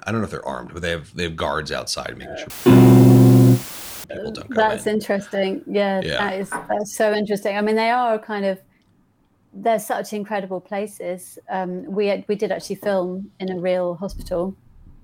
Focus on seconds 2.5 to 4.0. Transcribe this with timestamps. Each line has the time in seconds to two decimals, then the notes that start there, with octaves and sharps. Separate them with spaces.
2.66 B2 G3 G#3 C4 F4 F#4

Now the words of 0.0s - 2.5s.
I don't know if they're armed, but they have they have guards outside making sure